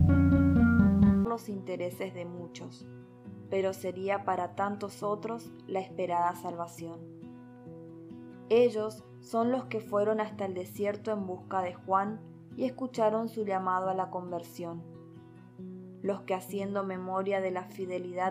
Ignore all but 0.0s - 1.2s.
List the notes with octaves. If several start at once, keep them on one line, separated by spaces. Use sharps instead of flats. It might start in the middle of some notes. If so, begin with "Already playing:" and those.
Already playing: F2 D3
C#4
C#4
A#3
G3
G3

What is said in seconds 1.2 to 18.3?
los intereses de muchos, pero sería para tantos otros la esperada salvación. Ellos son los que fueron hasta el desierto en busca de Juan y escucharon su llamado a la conversión los que haciendo memoria de la fidelidad